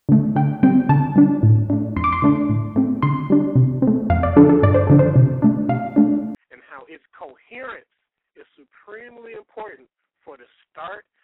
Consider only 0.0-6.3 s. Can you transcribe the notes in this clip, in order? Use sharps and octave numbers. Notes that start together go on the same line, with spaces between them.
D3 A3
D3 G5
G3 C4 G5
D3 A5
G3 D4
A2
A3 D4
F2 C6
D6
C6
D3 A3 D4
A2
A3 C4
D3 C6
G3 D4
C3
C4
A3
F2 F5
D5
D3 F3 D4 A4
A4
G2 D5
C5
D3 F3 D4 A4
C5
C3
A3 D4
C3 F5
A3 D4